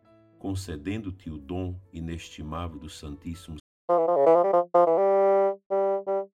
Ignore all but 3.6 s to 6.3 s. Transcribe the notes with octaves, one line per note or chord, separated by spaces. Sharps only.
F3
E3
F3
C#3
E3
F3
G3
F3
F3
E3
G3
G3
G3